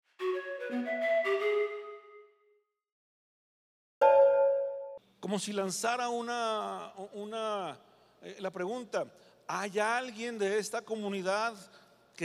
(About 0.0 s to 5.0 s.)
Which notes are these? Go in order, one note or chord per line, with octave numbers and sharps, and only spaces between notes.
F#4
C#5
B4
B3
E5
E5
G4
G#4
B4 C#5 D5 E5 A5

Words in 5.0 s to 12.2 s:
como si lanzara una, una eh, la pregunta, ¿hay alguien de esta comunidad que